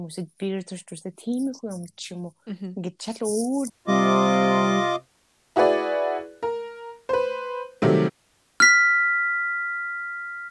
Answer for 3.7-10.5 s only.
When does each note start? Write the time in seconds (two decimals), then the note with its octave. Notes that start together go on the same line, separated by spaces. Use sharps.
3.88 C3 G3 F4 D#5 D6
5.56 E4 F#4 G#4 B4 D5
6.43 A#4
7.09 B4 C5
7.82 C3 D#3 F#3 G3 A3 C4
8.60 F6 B6